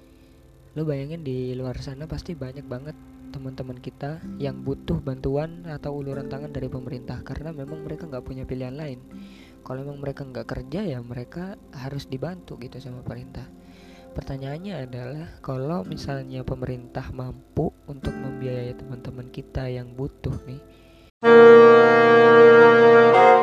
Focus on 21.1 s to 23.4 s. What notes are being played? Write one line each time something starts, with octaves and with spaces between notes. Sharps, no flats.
B2 D#3 A#3
F#4 G#4 A#4 C5